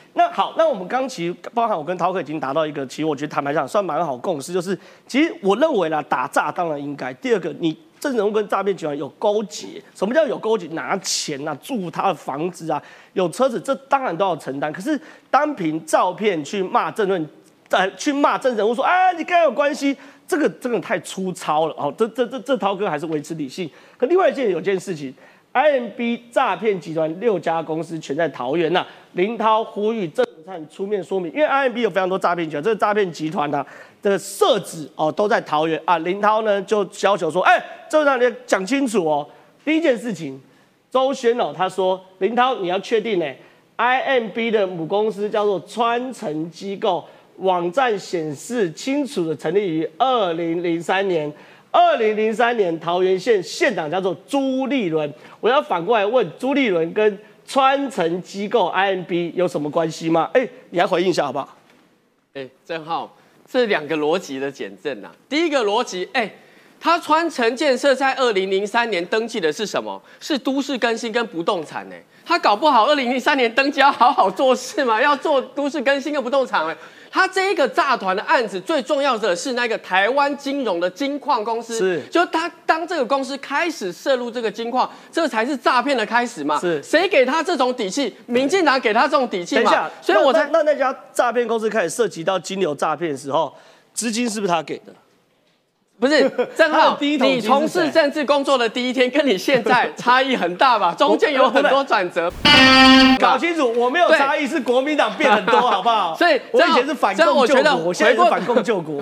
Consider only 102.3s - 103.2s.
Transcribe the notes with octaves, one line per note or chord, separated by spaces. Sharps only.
D4
C4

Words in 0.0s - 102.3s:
那好，那我们刚其实包含我跟涛哥已经达到一个，其实我觉得坦白讲算蛮好共识，就是其实我认为啦，打诈当然应该。第二个，你郑人跟诈骗集团有勾结，什么叫有勾结？拿钱啊，住他的房子啊，有车子，这当然都要承担。可是单凭照片去骂郑论，在去骂郑人物说，啊，你跟他有关系，这个真的太粗糙了哦。这这这这涛哥还是维持理性。可另外一件有件事情，IMB 诈骗集团六家公司全在桃园呐。林涛呼吁郑文灿出面说明，因为 IMB 有非常多诈骗集团，这个诈骗集团呢 的设置哦都在桃园啊。林涛呢就要求说，哎，郑文灿你讲清楚哦。第一件事情，周宣哦他说，林涛你要确定呢，IMB 的母公司叫做川城机构。网站显示清楚的成立于二零零三年，二零零三年桃园县县长叫做朱立伦。我要反过来问朱立伦跟穿城机构 IMB 有什么关系吗？哎，你来回应一下好不好？哎，正浩，这两个逻辑的简证啊。第一个逻辑，哎，他川城建设在二零零三年登记的是什么？是都市更新跟不动产呢？他搞不好二零零三年登记要好好做事嘛，要做都市更新跟不动产哎。他这一个诈团的案子，最重要的是那个台湾金融的金矿公司，是，就他当这个公司开始涉入这个金矿，这才是诈骗的开始嘛？是，谁给他这种底气？民进党给他这种底气嘛？所以我才那那家诈骗公司开始涉及到金流诈骗的时候，资金是不是他给的？不是正好， 你从事政治工作的第一天，跟你现在差异很大吧？中间有很多转折嘛。